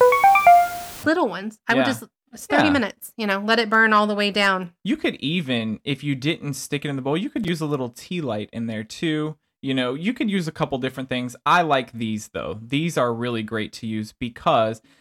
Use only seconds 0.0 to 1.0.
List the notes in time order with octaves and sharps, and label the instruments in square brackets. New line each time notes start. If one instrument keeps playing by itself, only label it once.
[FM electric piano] B4
C#6
G5
D6
F5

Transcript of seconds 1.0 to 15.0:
little ones, I would just it's thirty Yeah. minutes. You know, let it burn all the way down. You could even, if you didn't stick it in the bowl, you could use a little tea light in there too. You know, you could use a couple different things. I like these though. These are really great to use because